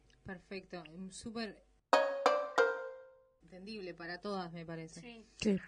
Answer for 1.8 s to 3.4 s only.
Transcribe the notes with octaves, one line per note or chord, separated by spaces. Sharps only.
C#5 D#5
C5 D5
A#4 C5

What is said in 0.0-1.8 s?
Perfecto, súper